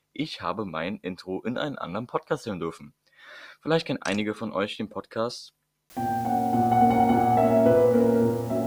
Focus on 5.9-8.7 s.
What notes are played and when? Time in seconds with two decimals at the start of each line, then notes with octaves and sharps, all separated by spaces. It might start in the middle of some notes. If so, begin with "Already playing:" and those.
5.97 A#2 G5
6.25 A#3 C#4 F#5
6.53 A#2 F#5
6.72 F#5
6.81 A#3 C#4
6.90 F#5
7.09 A#2 F#5
7.37 A#3 C#4 E5
7.65 A#2 B4
7.94 A#3 C#4 A#4
8.21 A#2
8.49 F#3 A#3 C#4 E5